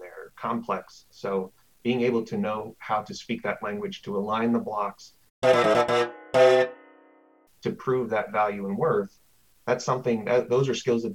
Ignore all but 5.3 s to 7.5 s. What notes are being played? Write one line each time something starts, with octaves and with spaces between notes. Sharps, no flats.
B2
A#2
G#2
A#2
A#2
B2